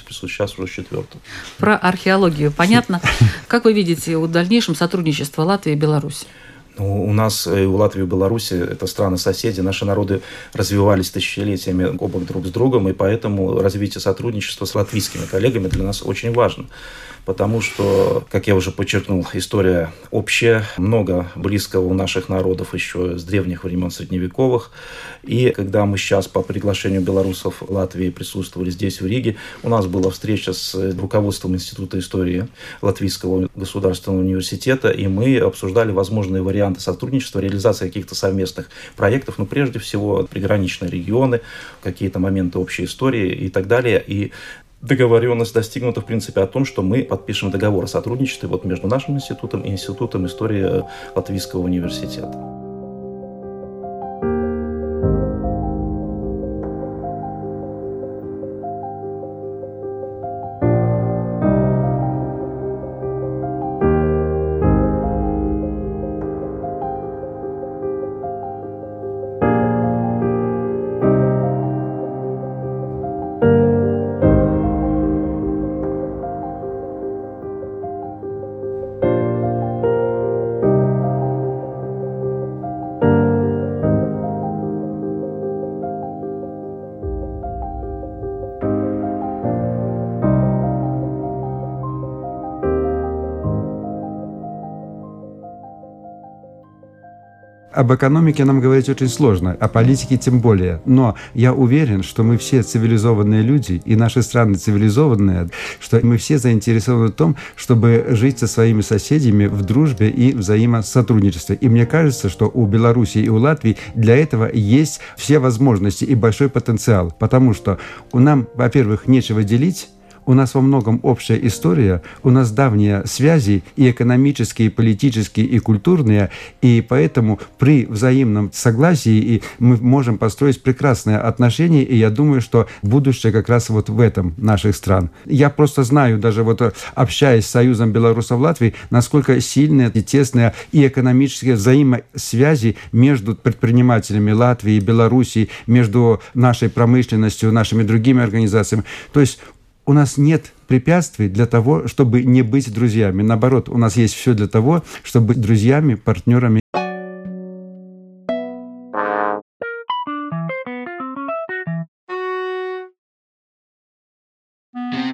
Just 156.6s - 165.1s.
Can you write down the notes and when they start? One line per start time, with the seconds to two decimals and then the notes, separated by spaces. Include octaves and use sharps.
156.74 F#3 F#4 D5 F#5 G#5
157.25 F#3
158.29 B3 E5
158.94 G#2 D3
159.61 A#4
159.90 B5
160.07 D4
160.32 E3
160.49 C5
160.67 B3
160.86 F4
161.00 C4
161.16 C#4
161.28 E5
161.49 F#4
161.67 E3
162.10 F#4
164.75 B3
164.93 C3 C4